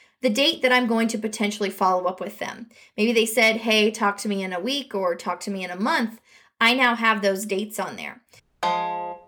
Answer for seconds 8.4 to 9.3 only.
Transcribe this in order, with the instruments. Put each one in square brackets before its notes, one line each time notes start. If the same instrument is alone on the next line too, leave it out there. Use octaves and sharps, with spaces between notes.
[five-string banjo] F3 G#3 G#4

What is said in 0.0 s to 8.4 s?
the date that I'm going to potentially follow up with them. Maybe they said, hey, talk to me in a week or talk to me in a month. I now have those dates on there.